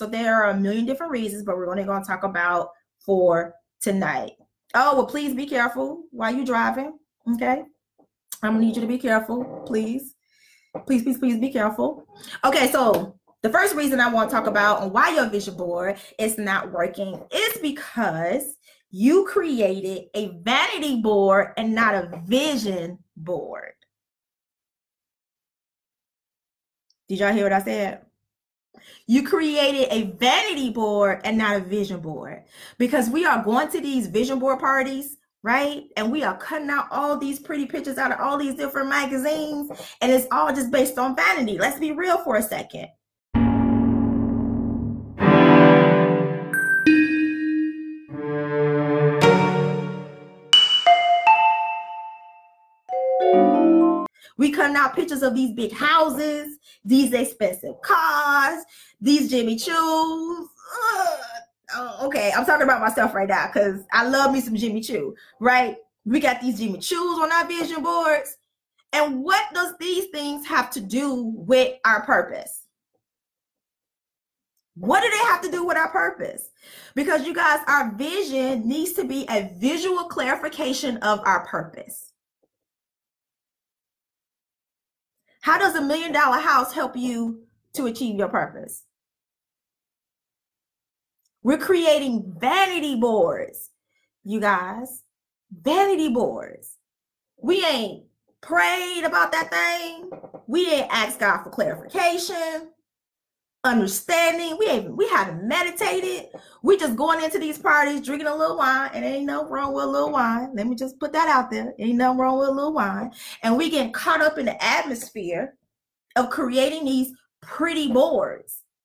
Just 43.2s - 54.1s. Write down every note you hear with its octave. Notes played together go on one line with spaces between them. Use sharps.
D1 G#2 A#3 C#4
D3 E3 F3 G3 B3
G6
D#4
D3
F#3 A#4
F#7
F5
A5
C5 F#5
F#4 A4 C#5 F5
G3 B3 D4 D#4
E4 D#5 A5
C6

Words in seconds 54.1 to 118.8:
We cutting out pictures of these big houses, these expensive cars, these Jimmy Choos. Uh, okay, I'm talking about myself right now because I love me some Jimmy Choo, right? We got these Jimmy Choos on our vision boards and what does these things have to do with our purpose? What do they have to do with our purpose? Because you guys, our vision needs to be a visual clarification of our purpose. How does a million dollar house help you to achieve your purpose? We're creating vanity boards, you guys. Vanity boards. We ain't prayed about that thing. We didn't ask God for clarification, understanding. We ain't we haven't meditated. We just going into these parties drinking a little wine, and ain't no wrong with a little wine. Let me just put that out there. Ain't nothing wrong with a little wine. And we get caught up in the atmosphere of creating these pretty boards,